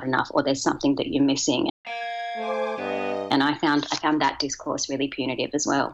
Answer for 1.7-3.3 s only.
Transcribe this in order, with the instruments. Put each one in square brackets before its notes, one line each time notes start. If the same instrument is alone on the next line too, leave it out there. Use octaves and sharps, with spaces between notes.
[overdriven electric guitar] F5 A#5 [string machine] G#6
[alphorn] A3 [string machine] C5 G#5 D6
[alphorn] G2 [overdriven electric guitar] B3 [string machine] D#5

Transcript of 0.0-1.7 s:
enough, or there's something that you're missing.